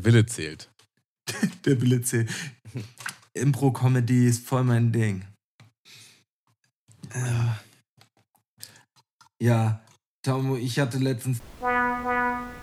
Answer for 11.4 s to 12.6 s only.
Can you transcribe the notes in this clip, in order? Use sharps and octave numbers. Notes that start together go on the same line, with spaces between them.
B3
B3